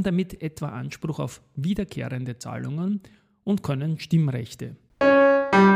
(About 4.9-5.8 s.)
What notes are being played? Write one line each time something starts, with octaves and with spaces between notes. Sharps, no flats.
C#4
G3